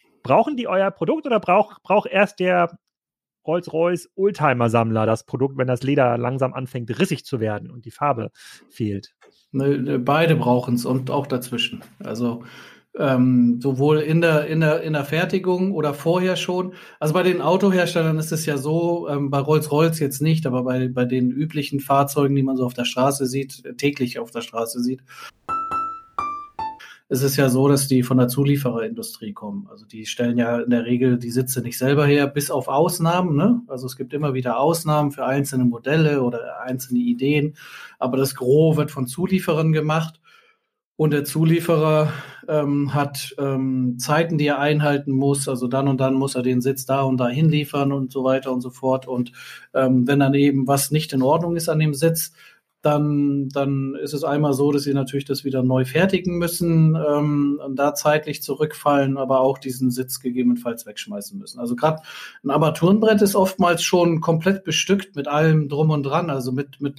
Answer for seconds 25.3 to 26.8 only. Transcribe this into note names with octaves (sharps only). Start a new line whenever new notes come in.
E6
E6
D6
A5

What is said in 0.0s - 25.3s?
Brauchen die euer Produkt oder braucht brauch erst der Rolls-Royce Oldtimer-Sammler das Produkt, wenn das Leder langsam anfängt rissig zu werden und die Farbe fehlt? Ne, ne, beide brauchen es und auch dazwischen. Also ähm, sowohl in der, in, der, in der Fertigung oder vorher schon. Also bei den Autoherstellern ist es ja so, ähm, bei Rolls-Royce jetzt nicht, aber bei, bei den üblichen Fahrzeugen, die man so auf der Straße sieht, täglich auf der Straße sieht,